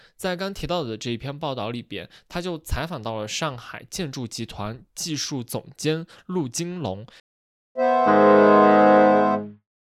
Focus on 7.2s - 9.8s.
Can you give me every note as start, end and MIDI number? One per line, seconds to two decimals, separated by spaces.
7.78 9.34 59
7.78 9.34 72
7.78 9.34 76
8.07 9.51 44
8.07 9.51 51
8.07 9.51 56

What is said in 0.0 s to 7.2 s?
在刚提到的这一篇报道里边，他就采访到了上海建筑集团技术总监陆金龙，